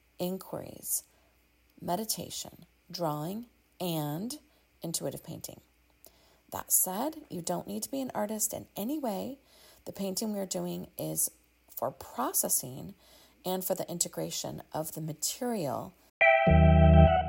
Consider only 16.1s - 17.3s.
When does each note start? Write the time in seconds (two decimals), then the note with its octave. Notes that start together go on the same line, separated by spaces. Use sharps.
16.21 E5 G5
16.47 D#2 D#3 F#3
16.93 G5
17.07 F#5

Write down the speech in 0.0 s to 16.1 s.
inquiries, meditation, drawing, and intuitive painting. That said, you don't need to be an artist in any way. The painting we're doing is for processing and for the integration of the material